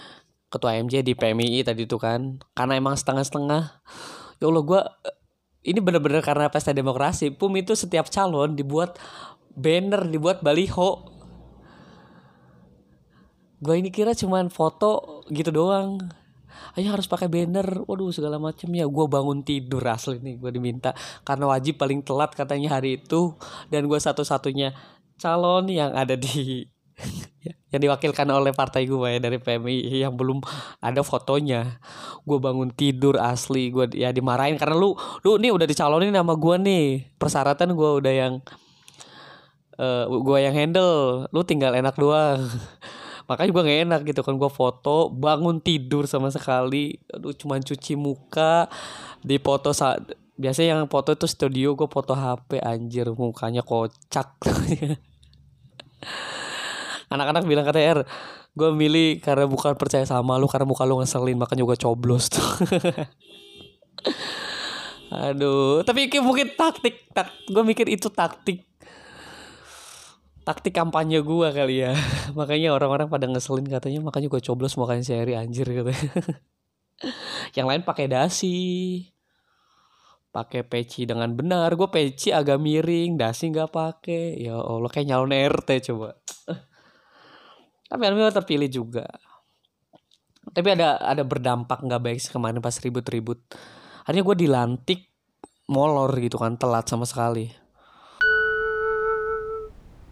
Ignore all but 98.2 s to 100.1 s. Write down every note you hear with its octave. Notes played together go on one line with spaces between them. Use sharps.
A4 F#6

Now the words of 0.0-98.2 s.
ketua MJ di PMI tadi itu kan. Karena emang setengah-setengah. Ya Allah gue ini bener-bener karena pesta demokrasi. Pum itu setiap calon dibuat banner dibuat baliho. Gue ini kira cuman foto gitu doang ayo harus pakai banner. Waduh segala macam. Ya gue bangun tidur asli nih gue diminta. Karena wajib paling telat katanya hari itu. Dan gue satu-satunya calon yang ada di yang diwakilkan oleh partai gue ya dari PMI yang belum ada fotonya. Gue bangun tidur asli. Gue ya dimarahin. Karena lu lu nih udah dicalonin sama gue nih. Persyaratan gue udah yang uh, eh, gue yang handle. Lu tinggal enak doang makanya gue gak enak gitu kan gue foto bangun tidur sama sekali. Aduh cuma cuci muka di foto saat biasanya yang foto itu studio gue foto HP anjir mukanya kocak. Anak-anak bilang kata R gue milih karena bukan percaya sama lu karena muka lu ngeselin makanya gue coblos. Tuh aduh tapi mungkin taktik tak gue mikir itu taktik taktik kampanye gue kali ya. Makanya orang-orang pada ngeselin katanya makanya gue coblos makanya seri anjir gitu. Yang lain pakai dasi pakai peci dengan benar. Gue peci agak miring dasi nggak pakai. Ya allah kayak nyalon rt coba. Tapi alhamdulillah terpilih juga. Tapi ada ada berdampak nggak baik kemarin pas ribut-ribut. Akhirnya gue dilantik molor gitu kan telat sama sekali